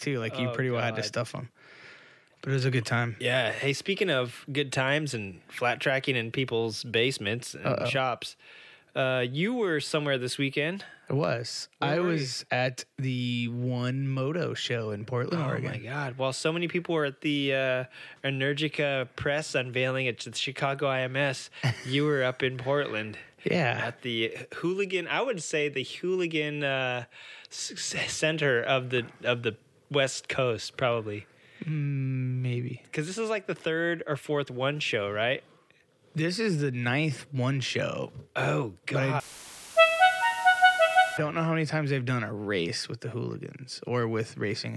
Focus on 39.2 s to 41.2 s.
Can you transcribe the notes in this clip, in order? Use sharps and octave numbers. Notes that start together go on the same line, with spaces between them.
E5
F#5
A#5
F#5
F#5
E5
F#5